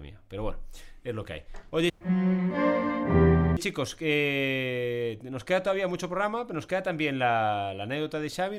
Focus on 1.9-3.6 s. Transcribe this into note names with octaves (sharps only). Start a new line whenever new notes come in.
F3 F#3
A#3 D4 C5
E2 C3 G4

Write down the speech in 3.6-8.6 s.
chicos, que nos queda todavía mucho programa, pero nos queda también la, la anécdota de Xavi,